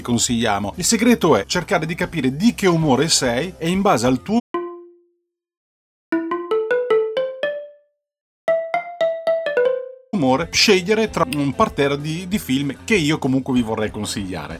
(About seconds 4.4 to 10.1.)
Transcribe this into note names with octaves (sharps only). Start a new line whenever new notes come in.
F4
E4
F4
A4
B4
A4
C5
D5
E5
F5
E5
E5
D5
B4
C5